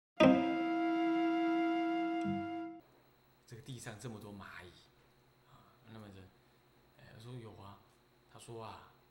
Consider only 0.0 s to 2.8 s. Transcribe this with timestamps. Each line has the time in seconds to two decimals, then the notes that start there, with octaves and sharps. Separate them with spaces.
0.20 C4 D#4 E4 F5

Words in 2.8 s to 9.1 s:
这个地上这么多蚂蚁，啊，那么这，哎，说有啊，他说啊，